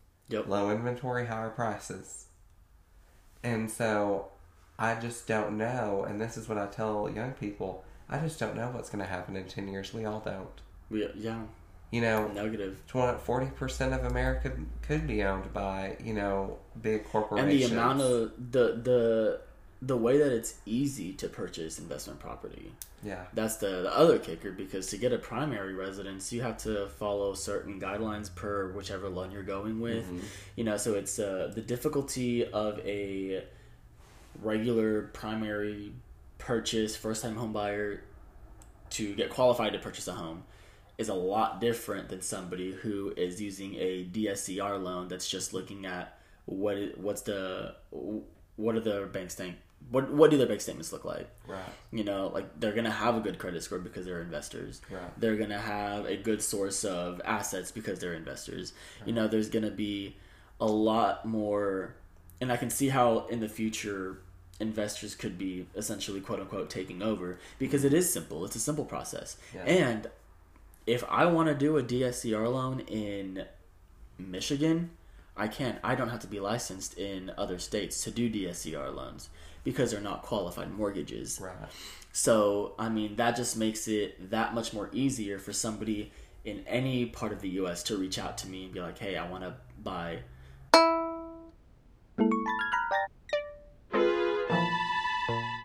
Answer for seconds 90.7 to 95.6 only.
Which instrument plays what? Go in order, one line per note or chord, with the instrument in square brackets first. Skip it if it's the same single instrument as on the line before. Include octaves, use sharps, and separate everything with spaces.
[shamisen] E4
[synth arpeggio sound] G#3 A#3 E4 A4
C#6
A5 B5 A6
F6 G#6
A#5 B5 F6 F#6
D5 G5 A#5 A6 A#6
D5 A#6
[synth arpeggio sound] G#3 C4 A4 [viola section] F4 G#4 B4
[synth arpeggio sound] A#2 E3 F3 [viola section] A5 B5
[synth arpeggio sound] A#2